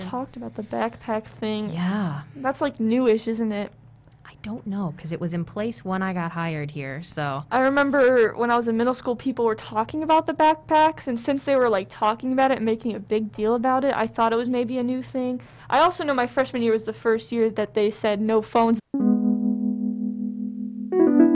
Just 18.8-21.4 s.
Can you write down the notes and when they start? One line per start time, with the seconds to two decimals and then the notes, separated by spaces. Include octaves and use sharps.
18.94 C#4
19.00 G#3 B3
20.92 F#4
21.00 E4
21.07 B3 D4
21.20 E4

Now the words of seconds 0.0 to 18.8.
talked about the backpack thing. Yeah, That's like newish, isn't it? I don't know because it was in place when I got hired here. So I remember when I was in middle school, people were talking about the backpacks, and since they were like talking about it and making a big deal about it, I thought it was maybe a new thing. I also know my freshman year was the first year that they said no phones